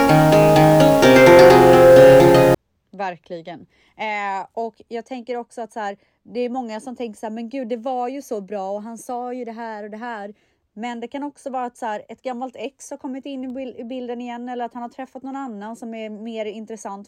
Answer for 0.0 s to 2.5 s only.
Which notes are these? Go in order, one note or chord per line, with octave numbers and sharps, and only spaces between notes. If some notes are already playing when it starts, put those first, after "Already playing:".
Already playing: A#3 C#4 A#4
D#3
G#3
D#3
C#4
C3 A#4
C5
F3 A#4
F#4
C3 G#4
C4
C#3
F3
D#5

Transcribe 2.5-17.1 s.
verkligen. Eh, och jag tänker också att så här, det är många som tänker så här, men gud, det var ju så bra och han sa ju det här och det här. Men det kan också vara att så här, ett gammalt ex har kommit in i, bil- i bilden igen eller att han har träffat någon annan som är mer intressant